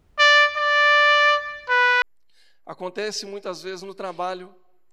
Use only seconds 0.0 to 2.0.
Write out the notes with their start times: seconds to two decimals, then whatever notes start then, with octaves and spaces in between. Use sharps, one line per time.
0.19 D5
0.57 D5
1.70 B4